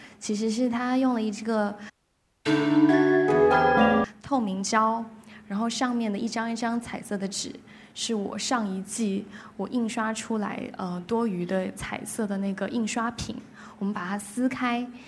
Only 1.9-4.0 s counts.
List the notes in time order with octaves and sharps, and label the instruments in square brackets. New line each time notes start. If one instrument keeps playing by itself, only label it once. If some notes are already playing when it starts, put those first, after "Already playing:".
[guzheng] D3 E4 [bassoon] A3 [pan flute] D#4
[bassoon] F#4 [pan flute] E5 [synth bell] G#6 A6
[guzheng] E2 B3 [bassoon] G#4
[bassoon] C4 [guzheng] G4 A4 [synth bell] G5 B5 G#6 [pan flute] F6
[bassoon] C#3 [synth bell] A3 D5 F7 [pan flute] D6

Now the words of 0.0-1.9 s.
其实是他用了一个